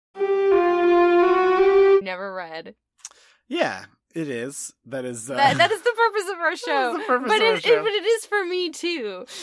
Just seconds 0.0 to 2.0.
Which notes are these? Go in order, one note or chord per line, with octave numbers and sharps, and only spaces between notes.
G4
F4
F4
F#4
G4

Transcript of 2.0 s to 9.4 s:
never read. yeah, it is. That is uh, That that is the purpose of our show. the purpose but of our show. it but it is for me too.